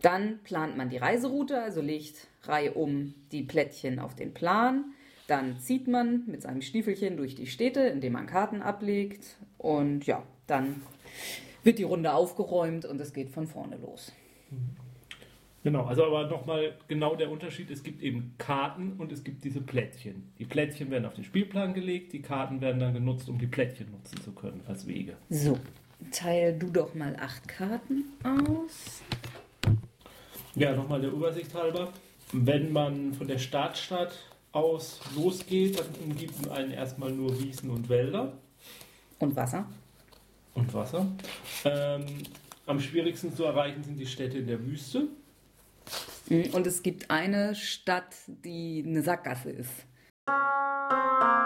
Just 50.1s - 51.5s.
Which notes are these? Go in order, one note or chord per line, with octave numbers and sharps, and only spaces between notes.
C#4
C4
A#3